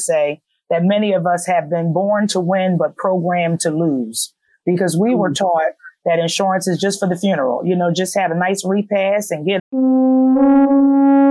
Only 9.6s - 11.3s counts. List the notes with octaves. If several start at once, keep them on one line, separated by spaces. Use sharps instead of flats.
C4
C#4
C#4